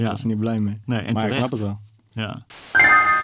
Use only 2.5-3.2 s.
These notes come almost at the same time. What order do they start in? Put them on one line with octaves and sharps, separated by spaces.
G6 C7 A6 D#6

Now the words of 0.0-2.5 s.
Daar was hij niet blij mee. Nee, en maar terecht. ik snap het wel. Ja.